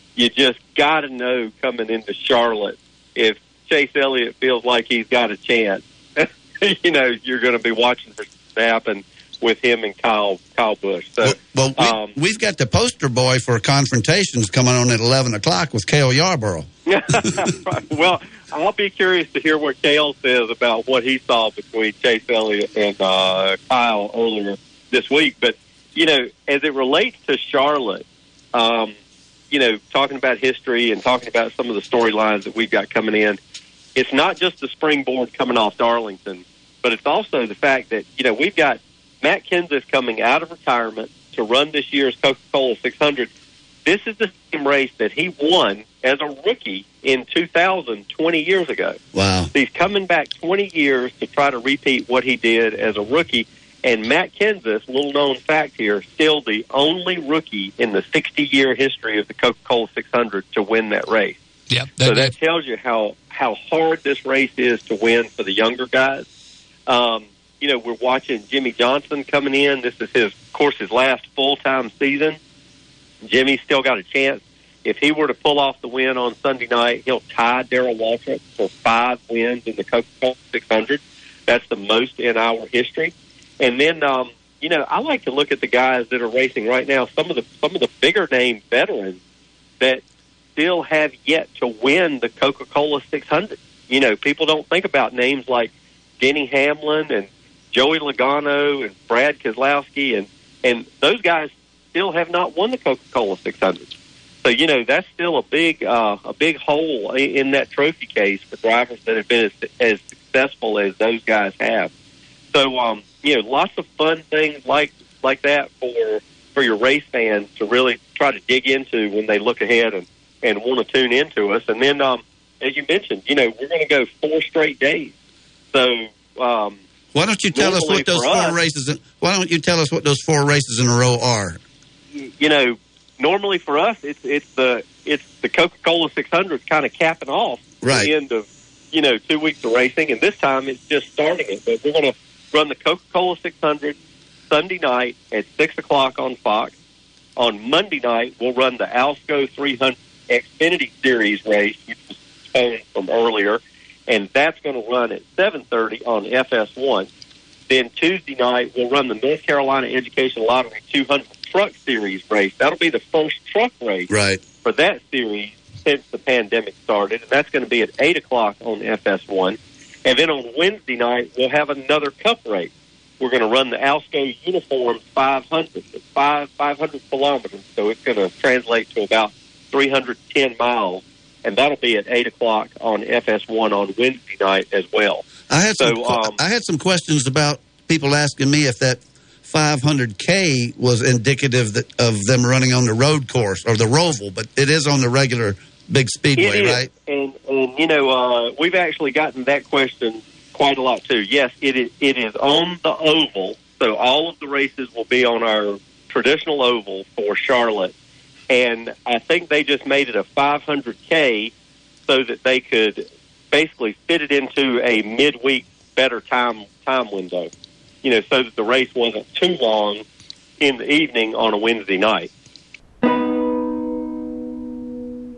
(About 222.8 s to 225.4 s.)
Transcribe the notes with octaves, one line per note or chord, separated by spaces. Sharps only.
B3 D#4 B4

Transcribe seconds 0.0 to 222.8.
you just got to know coming into Charlotte if Chase Elliott feels like he's got a chance. you know, you're going to be watching for snap and with him and Kyle Kyle Busch. So, well, well we, um, we've got the poster boy for confrontations coming on at eleven o'clock with Cale Yarborough. well, I'll be curious to hear what Cale says about what he saw between Chase Elliott and uh, Kyle earlier this week. But you know, as it relates to Charlotte, um, you know, talking about history and talking about some of the storylines that we've got coming in, it's not just the springboard coming off Darlington, but it's also the fact that you know we've got Matt Kenseth coming out of retirement to run this year's Coca Cola 600. This is the same race that he won as a rookie in 2000, 20 years ago. Wow. He's coming back 20 years to try to repeat what he did as a rookie. And Matt Kenseth, little known fact here, still the only rookie in the 60 year history of the Coca Cola 600 to win that race. Yep. so that tells you how, how hard this race is to win for the younger guys. Um, you know, we're watching Jimmie Johnson coming in. This is his, of course, his last full time season. Jimmie's still got a chance. If he were to pull off the win on Sunday night, he'll tie Darrell Waltrip for five wins in the Coca Cola 600. That's the most in our history. And then, um, you know, I like to look at the guys that are racing right now. Some of the some of the bigger name veterans that still have yet to win the Coca Cola 600. You know, people don't think about names like Denny Hamlin and Joey Logano and Brad Keselowski, and and those guys still have not won the Coca Cola 600. So you know that's still a big uh, a big hole in that trophy case for drivers that have been as, as successful as those guys have. So um, you know, lots of fun things like like that for for your race fans to really try to dig into when they look ahead and and want to tune into us. And then, um, as you mentioned, you know, we're going to go four straight days. So um, Why don't you tell us what those four us- races? Why don't you tell us what those four races in a row are? you know, normally for us, it's it's the it's the Coca Cola 600 kind of capping off Right. the end of you know two weeks of racing, and this time it's just starting it. But we're going to run the Coca Cola 600 Sunday night at six o'clock on Fox. On Monday night, we'll run the Alsco 300 Xfinity Series race, which was from earlier, and that's going to run at 7:30 on FS1. Then Tuesday night, we'll run the North Carolina Education Lottery 200 Truck Series race. That'll be the first truck race Right. for that series since the pandemic started, and that's going to be at 8 o'clock on FS1. And then on Wednesday night, we'll have another cup race. We're going to run the Alsco Uniform 500, It's five, 500 kilometers, so it's going to translate to about 310 miles, and that'll be at 8 o'clock on FS1 on Wednesday night as well. I had So, some. um, I had some questions about people asking me if that 500k was indicative that, of them running on the road course or the Roval, but it is on the regular big speedway, right? and and you know uh, we've actually gotten that question quite a lot too. Yes, it is. It is on the oval, so all of the races will be on our traditional oval for Charlotte, and I think they just made it a 500k so that they could basically fit it into a midweek better time time window. You know, so that the race wasn't too long in the evening on a Wednesday night.